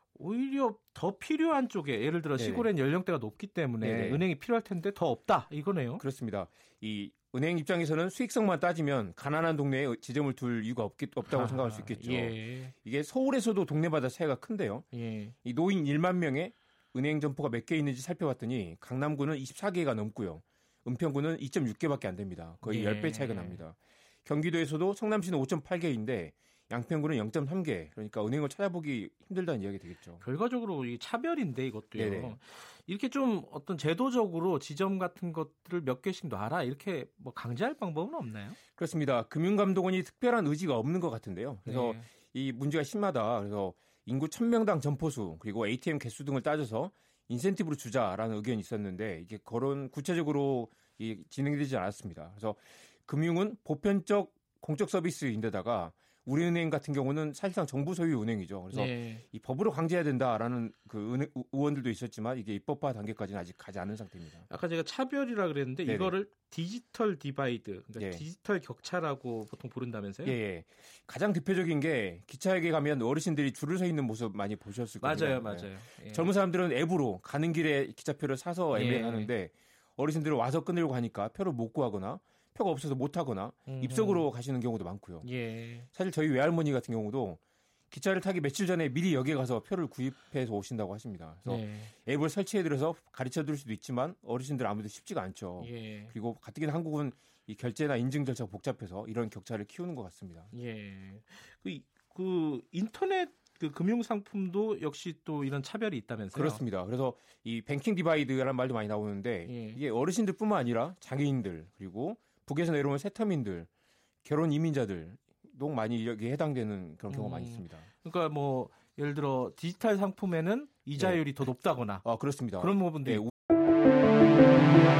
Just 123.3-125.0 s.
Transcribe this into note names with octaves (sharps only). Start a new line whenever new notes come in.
D3 E4
E4
C4
A3
C3 E3 E4
C4
D3
E4